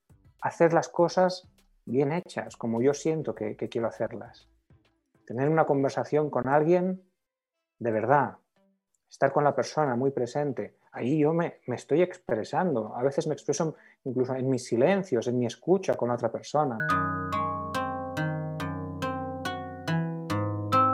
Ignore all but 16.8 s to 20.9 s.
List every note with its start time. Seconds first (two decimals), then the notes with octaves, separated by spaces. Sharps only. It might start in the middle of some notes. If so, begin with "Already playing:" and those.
Already playing: D#3 F#6 G#6
16.89 F#2 D#6
17.32 G#3 C#6
17.74 C4
18.17 D#3
18.60 F#2
19.02 C4
19.45 F#4
19.88 E3
20.30 G#2
20.72 C4 E6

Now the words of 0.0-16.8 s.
hacer las cosas bien hechas, como yo siento que, quiero hacerlas. Tener una conversación con alguien de verdad, estar con la persona muy presente. Ahí yo me, estoy expresando. A veces me expreso incluso en mis silencios, en mi escucha con otra persona.